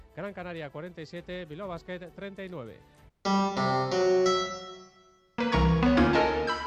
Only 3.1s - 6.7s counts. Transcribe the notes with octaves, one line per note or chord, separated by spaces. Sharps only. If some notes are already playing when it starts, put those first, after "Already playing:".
G3
C3
F#3
E5
A#3 B4
C2 E3 A#4 A#5 C#6 G#6
B3 C#5
D2 A#3 C#4 D#4 F4 G#6
A4 A#4 D#5 G#5 A5
B5 E6 G6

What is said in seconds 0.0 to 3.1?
Gran Canaria 47, Bilbao Basket 39.